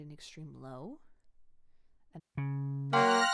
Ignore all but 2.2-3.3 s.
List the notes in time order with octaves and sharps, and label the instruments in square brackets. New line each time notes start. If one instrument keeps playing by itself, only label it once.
[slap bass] C#3
[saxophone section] F#3 A#3 [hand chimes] F5 G5 C6 [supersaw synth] F6 F#6 A#6